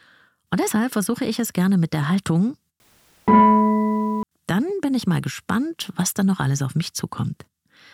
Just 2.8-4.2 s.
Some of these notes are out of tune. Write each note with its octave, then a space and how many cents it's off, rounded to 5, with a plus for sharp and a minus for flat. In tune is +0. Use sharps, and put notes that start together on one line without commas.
A3 -45 B5 +0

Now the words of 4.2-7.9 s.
dann bin ich mal gespannt, was da noch alles auf mich zukommt.